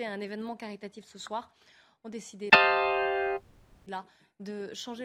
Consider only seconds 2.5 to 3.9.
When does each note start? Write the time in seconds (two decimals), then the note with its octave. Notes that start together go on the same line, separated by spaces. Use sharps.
2.53 G4 C5 D#5 F5 A5